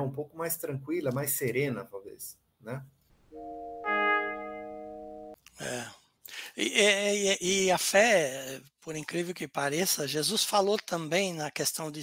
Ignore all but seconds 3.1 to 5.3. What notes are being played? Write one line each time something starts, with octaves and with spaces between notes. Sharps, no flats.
D#4 A#4 C#5 F5
G#3 D#4 G#4 A#4 D#5 F#5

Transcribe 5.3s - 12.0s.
É. E, e, e, a fé, por incrível que pareça, Jesus falou também na questão de